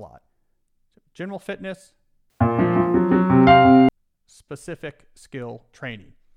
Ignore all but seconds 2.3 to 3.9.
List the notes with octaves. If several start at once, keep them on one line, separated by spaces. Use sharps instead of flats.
A#2
F3
F3
F#3
F#3
C3
C4 F5
C3